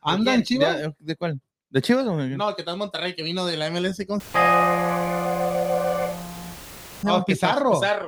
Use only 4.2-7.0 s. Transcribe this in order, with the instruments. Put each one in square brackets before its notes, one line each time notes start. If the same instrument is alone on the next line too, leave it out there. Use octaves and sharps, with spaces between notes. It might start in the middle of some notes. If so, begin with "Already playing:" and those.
[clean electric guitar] F3 G#4 D#5 [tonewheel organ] C5 D5 F#5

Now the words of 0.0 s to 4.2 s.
Anda en Chivas. ¿De, de cuál? ¿De Chivas o de- No, que está en Monterrey, que vino de la MLS, ¿cómo